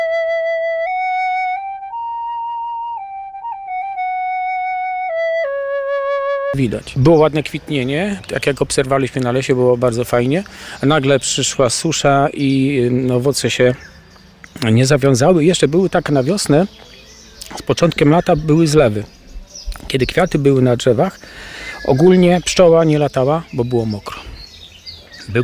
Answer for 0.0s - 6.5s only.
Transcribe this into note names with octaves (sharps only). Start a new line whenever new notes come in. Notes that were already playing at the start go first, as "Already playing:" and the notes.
Already playing: E5
F#5
G5
G5
A#5
G5
G5
A#5
G5
F#5
G5
F#5
E5
C#5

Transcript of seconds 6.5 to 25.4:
widać. Było ładne kwitnienie, tak jak obserwowaliśmy na lesie, było bardzo fajnie. Nagle przyszła susza i no, owoce się nie zawiązały. Jeszcze były tak na wiosnę, z początkiem lata były zlewy. Kiedy kwiaty były na drzewach, ogólnie pszczoła nie latała, bo było mokro. Był